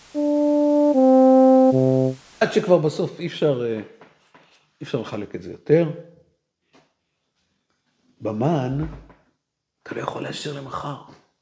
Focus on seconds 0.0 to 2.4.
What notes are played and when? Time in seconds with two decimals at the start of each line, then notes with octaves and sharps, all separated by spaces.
0.16 D4
0.94 C4
1.73 C3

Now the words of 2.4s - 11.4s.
עד שכבר בסוף אי אפשר, אה, אי אפשר לחלק את זה יותר. במן, אתה לא יכול להשאיר למחר.